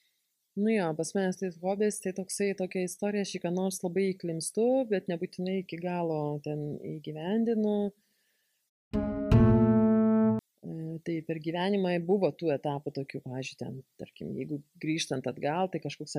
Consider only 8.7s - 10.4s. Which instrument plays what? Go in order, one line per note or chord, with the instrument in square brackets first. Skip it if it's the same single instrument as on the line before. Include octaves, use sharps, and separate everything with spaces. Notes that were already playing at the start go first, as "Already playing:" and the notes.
[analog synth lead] G#3 [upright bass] C#4
[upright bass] A#2 [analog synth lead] A3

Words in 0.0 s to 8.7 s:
Nu jo, pas manęs tai hobis, tai toksai tokia istorija, šį ką nors labai įklimstu, bet nebūtinai iki galo ten įgyvendinu. E,